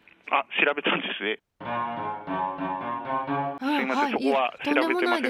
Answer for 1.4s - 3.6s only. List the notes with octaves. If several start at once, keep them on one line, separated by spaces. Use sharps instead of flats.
G#2
A#2
A#2
G#2
F#2
F#2
A#2
C3
C#3